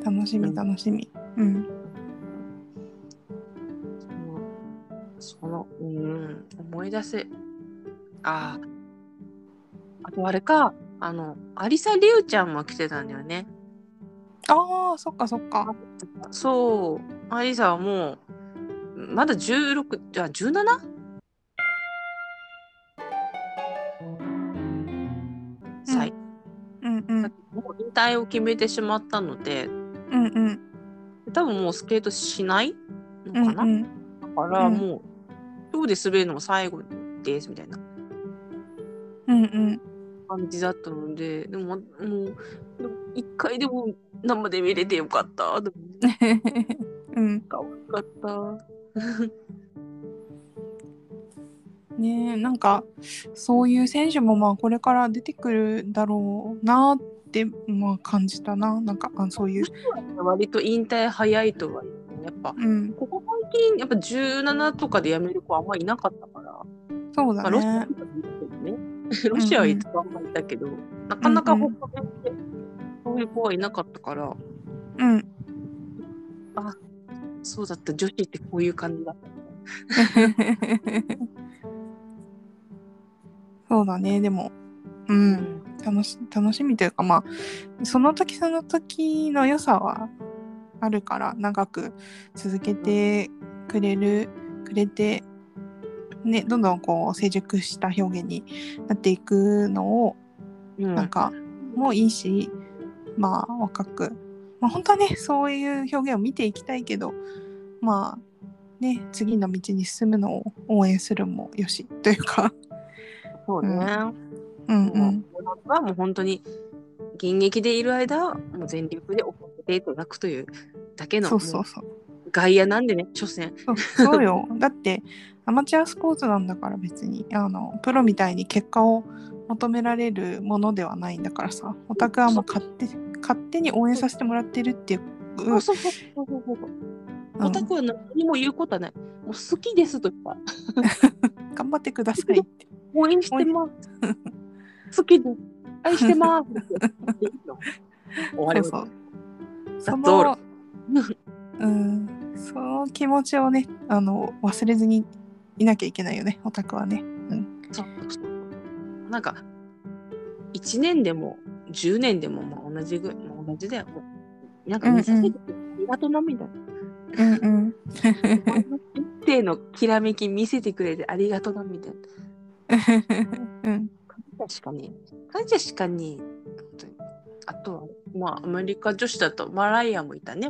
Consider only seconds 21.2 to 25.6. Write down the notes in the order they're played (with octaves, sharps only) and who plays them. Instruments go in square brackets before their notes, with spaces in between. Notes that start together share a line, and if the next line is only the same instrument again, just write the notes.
[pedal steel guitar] F5
[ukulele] D4 A4 B4
G5
F#5
G#4 C#5 F#5 G#5
D5
[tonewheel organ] E3
[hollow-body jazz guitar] F#3 C#4 D4 [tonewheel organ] E4
[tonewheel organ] F2 [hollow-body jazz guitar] D#3 G#3 C4
[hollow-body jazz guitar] C4 F4
B2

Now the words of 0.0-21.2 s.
楽しみうん楽しみ。うん。その、うん、思い出せ。ああ。あとあれか、あの、アリサ・リュウちゃんも来てたんだよね。ああそっかそっか。そう、アリサはもう、まだ16、じゃあ 17?